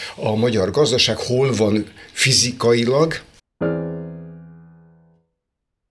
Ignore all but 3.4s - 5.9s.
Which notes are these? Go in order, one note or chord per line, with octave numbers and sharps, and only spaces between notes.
E2 C4 G#4 D5 F6